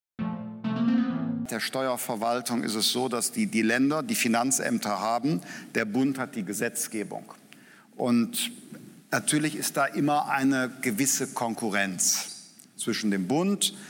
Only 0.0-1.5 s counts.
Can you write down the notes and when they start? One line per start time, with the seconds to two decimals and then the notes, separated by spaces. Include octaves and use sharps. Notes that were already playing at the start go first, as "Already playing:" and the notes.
0.19 A#2 F3 A3
0.64 C3 F3 A3
0.76 A#3
0.88 C4
0.98 B3
1.10 A2 E3 A#3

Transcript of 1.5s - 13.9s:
der Steuerverwaltung ist es so, dass die, die Länder die Finanzämter haben, der Bund hat die Gesetzgebung. Und Natürlich ist da immer eine gewisse Konkurrenz zwischen dem Bund